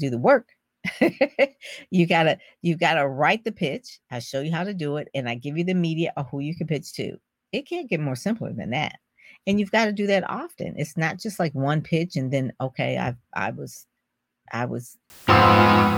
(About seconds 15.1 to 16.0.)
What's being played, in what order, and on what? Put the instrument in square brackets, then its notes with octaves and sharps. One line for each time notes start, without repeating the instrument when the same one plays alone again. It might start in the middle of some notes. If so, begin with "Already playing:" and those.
[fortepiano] F2 C6 E6 [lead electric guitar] G#2 [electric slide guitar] F3 [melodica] B3